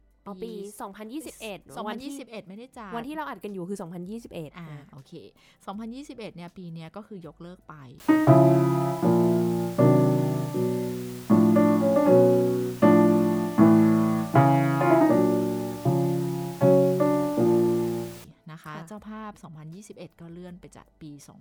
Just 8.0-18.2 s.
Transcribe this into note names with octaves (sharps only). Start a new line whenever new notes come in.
D#4
C#3 F3 E4
A#2 F3
C3 D#3 F#3 D4
B2 F#3
A2 F3 D4
D4
C#4
D4
B2 F#3 C#4
A2 F3 D4
A2 E3
C#3 E3
F4
E4
D#4
A#2 F#3 D4
C#3 F3
C#3 F#3 C#4
D4
A#2 F3